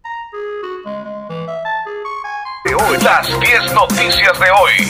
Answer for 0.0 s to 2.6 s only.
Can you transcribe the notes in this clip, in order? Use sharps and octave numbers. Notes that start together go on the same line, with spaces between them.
A#5
G#4
F#4
G#3
G#3
E3
E5
A5
G#4
C#6
G#5
C6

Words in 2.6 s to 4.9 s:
Las 10 noticias de hoy.